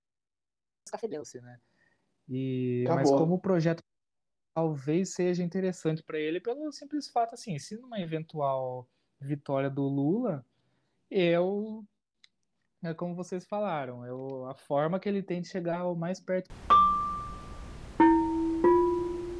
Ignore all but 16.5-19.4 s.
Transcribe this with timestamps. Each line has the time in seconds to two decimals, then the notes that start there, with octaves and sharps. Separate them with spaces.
16.70 D6
18.00 E4
18.64 F4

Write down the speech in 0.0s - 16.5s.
escafedeu-se, né? E, mas Acabou. como o projeto talvez seja interessante para ele pelo simples fato assim, se numa eventual vitória do Lula, eu é como vocês falaram, eu, a forma que ele tem de chegar o mais perto